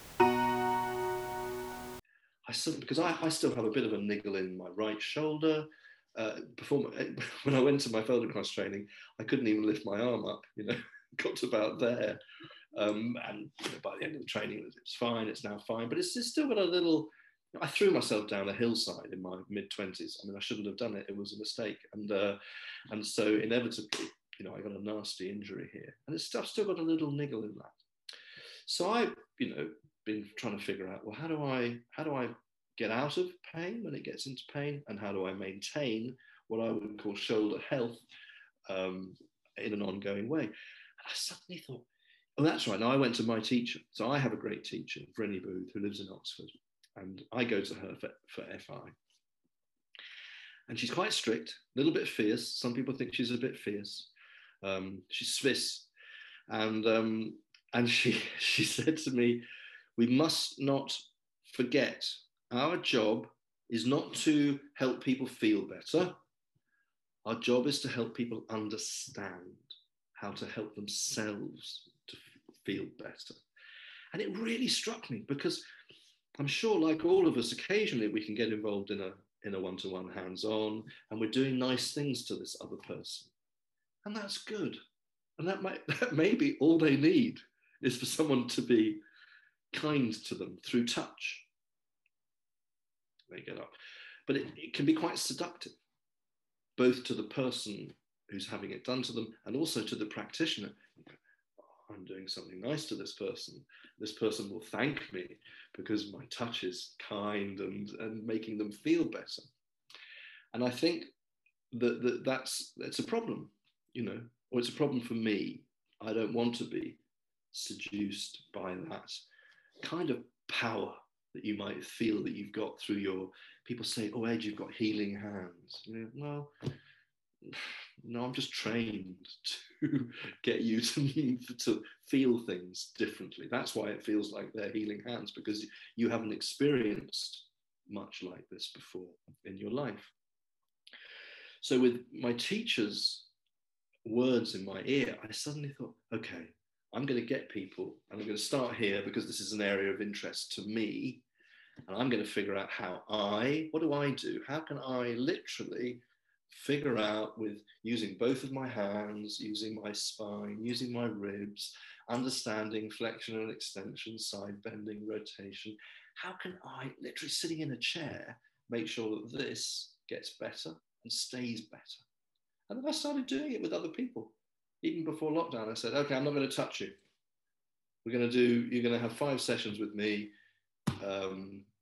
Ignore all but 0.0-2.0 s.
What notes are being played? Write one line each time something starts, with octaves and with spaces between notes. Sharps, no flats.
B2 F#4 A#5 D#7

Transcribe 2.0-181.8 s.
I because I, I still have a bit of a niggle in my right shoulder. Uh, before my, when I went to my Feldenkrais training, I couldn't even lift my arm up. You know, got to about there, um, and you know, by the end of the training, it's fine. It's now fine, but it's, still got a little I threw myself down a hillside in my mid twenties. I mean, I shouldn't have done it. It was a mistake, and uh, and so inevitably, you know, I got a nasty injury here, and it's, I've still got a little niggle in that. So I, you know, been trying to figure out, well, how do I how do I get out of pain when it gets into pain, and how do I maintain what I would call shoulder health um, in an ongoing way? And I suddenly thought, oh, that's right. Now I went to my teacher. So I have a great teacher, Vreni Booth, who lives in Oxford and I go to her for, for FI. And she's quite strict, a little bit fierce. Some people think she's a bit fierce. Um, she's Swiss. And, um, and she, she said to me, We must not forget our job is not to help people feel better. Our job is to help people understand how to help themselves to feel better. And it really struck me because I'm sure, like all of us, occasionally we can get involved in a in a one-to-one hands-on, and we're doing nice things to this other person, and that's good. And that might that may be all they need is for someone to be kind to them through touch. They get up, but it, it can be quite seductive, both to the person who's having it done to them and also to the practitioner. Oh, I'm doing something nice to this person. This person will thank me because my touch is kind and, and making them feel better. And I think that, that that's, that's a problem, you know, or it's a problem for me. I don't want to be seduced by that kind of power that you might feel that you've got through your people say oh ed you've got healing hands you know well no, I'm just trained to get you to, to feel things differently. That's why it feels like they're healing hands because you haven't experienced much like this before in your life. So, with my teacher's words in my ear, I suddenly thought, okay, I'm going to get people, and I'm going to start here because this is an area of interest to me. And I'm going to figure out how I, what do I do? How can I literally figure out with using both of my hands, using my spine, using my ribs, understanding flexion and extension, side bending, rotation. How can I, literally sitting in a chair, make sure that this gets better and stays better? And then I started doing it with other people. Even before lockdown, I said, okay, I'm not going to touch you. We're going to do, you're going to have five sessions with me. Um,